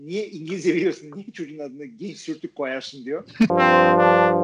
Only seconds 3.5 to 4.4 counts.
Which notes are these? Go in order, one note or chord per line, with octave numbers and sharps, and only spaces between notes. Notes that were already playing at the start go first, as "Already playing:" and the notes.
Already playing: G2 F3
C4
D4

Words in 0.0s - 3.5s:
Niye İngilizce biliyorsun? Niye çocuğun adını genç sürtük koyarsın diyor.